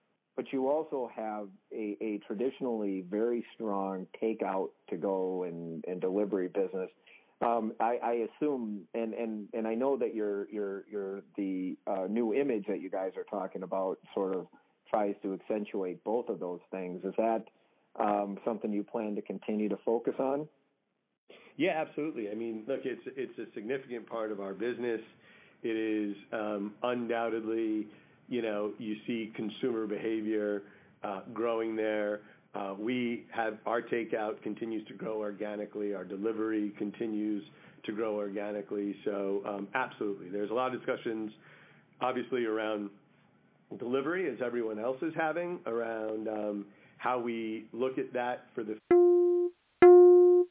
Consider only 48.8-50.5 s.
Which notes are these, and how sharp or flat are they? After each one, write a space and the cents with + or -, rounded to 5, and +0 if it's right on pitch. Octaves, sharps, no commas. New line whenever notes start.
F4 +15
F4 +35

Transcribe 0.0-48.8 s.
But you also have a, a traditionally very strong takeout to go and, and delivery business. Um, I, I assume, and, and, and I know that your your your the uh, new image that you guys are talking about, sort of tries to accentuate both of those things. Is that um, something you plan to continue to focus on? Yeah, absolutely. I mean, look, it's it's a significant part of our business. It is um, undoubtedly, you know, you see consumer behavior uh, growing there. Uh, we have our takeout continues to grow organically. Our delivery continues to grow organically. So, um, absolutely, there's a lot of discussions, obviously, around delivery as everyone else is having around um, how we look at that for the